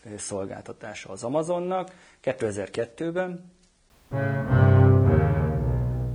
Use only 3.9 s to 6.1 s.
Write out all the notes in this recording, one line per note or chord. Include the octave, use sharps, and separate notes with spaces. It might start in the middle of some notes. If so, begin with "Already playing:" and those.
A2 C#3
A#1 G2 C3
D#2 C#3
B1